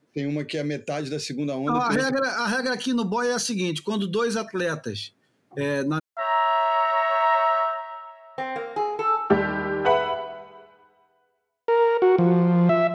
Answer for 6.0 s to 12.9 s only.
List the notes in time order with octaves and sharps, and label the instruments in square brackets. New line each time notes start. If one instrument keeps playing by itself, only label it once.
[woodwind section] C#5 G5 A#5 [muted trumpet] E5
[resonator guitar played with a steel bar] C4
A#3
G#4
A4
[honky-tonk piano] D#2 G3 G4 E6
G#4 B4 E5 F#5 B5
[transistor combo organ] A#4
F#4
F3
E5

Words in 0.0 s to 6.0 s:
Tem uma que é metade da segunda onda. Não, a, regra, a regra aqui no boy é a seguinte: quando dois atletas, é, na